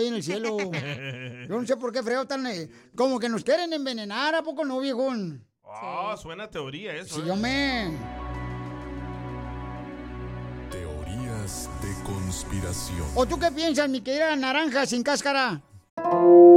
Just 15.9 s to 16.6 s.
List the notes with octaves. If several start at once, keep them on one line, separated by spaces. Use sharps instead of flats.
E4
F4
F3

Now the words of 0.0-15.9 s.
ahí en el cielo. Yo no sé por qué freo están. eh, como que nos quieren envenenar, ¿a poco no, viejón? Ah, suena a teoría eso. Sí, ¿eh? yo me. Teorías de conspiración. ¿O tú qué piensas, mi querida naranja sin cáscara?